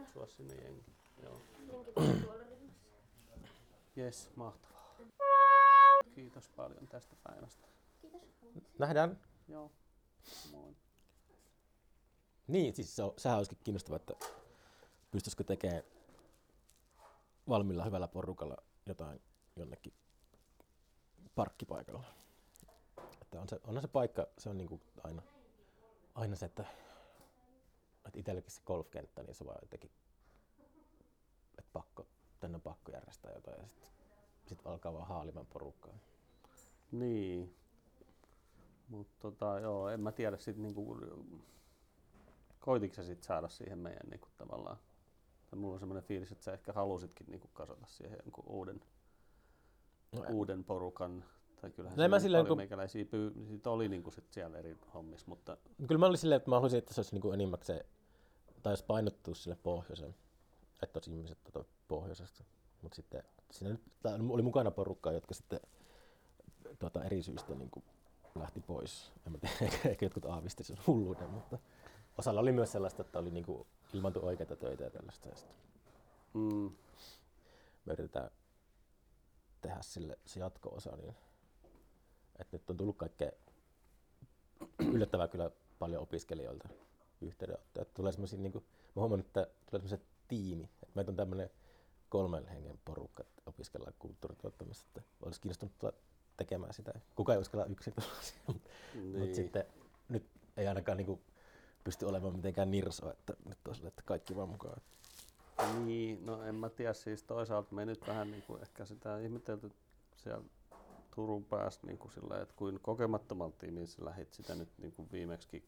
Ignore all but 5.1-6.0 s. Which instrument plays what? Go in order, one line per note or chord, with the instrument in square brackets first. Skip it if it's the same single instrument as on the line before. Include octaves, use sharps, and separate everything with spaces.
[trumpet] C#5